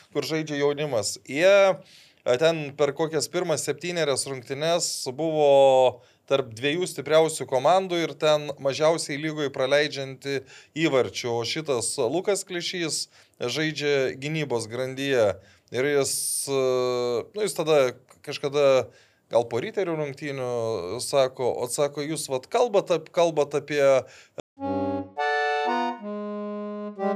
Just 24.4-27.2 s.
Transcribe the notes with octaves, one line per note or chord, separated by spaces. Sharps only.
G2 C#4
A4 D5 F#5 A5
B3 F4 F#5 A#5
G#3
G3 G#3 G4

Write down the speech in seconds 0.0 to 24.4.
kur žaidžia jaunimas. Jie ten per kokias pirmas septynerias rungtynes buvo tarp dviejų stipriausių komandų ir ten mažiausiai lygoje praleidžianti įvarčių. O šitas Lukas Klišys žaidžia gynybos grandyje. Ir jis, nu, jis tada kažkada gal po ryterių rungtynių sako, o sako, jūs vat kalbat, kalbat apie e,